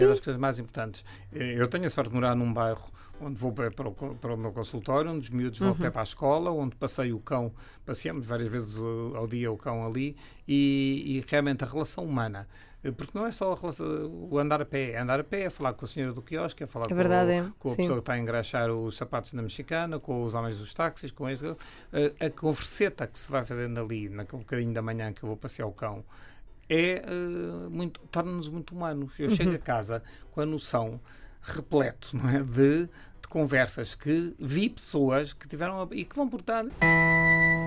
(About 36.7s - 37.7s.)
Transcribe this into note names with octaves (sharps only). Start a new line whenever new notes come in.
E3 B6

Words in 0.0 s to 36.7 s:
é das coisas mais importantes. Eh, Eu tenho a sorte de morar num bairro onde vou para para o, para o meu consultório, onde os miúdos vão a Uhum. para a escola, onde passei o cão, passeamos várias vezes uh, ao dia o cão ali, e, e realmente a relação humana. eh, Porque não é só a relação- o andar a pé, é andar a pé, é falar com a senhora do quiosque, é falar É verdade, é. com, com a Sim. pessoa que está a engraxar os sapatos na mexicana, com os homens dos táxis, com isso. eh, A converseta que se vai fazendo ali, naquele bocadinho da manhã que eu vou passear o cão, é eh, muito torna-nos muito humanos. Eu Uhum. chego a casa com a noção repleto, não é, de, de conversas que vi pessoas que tiveram e que vão portando,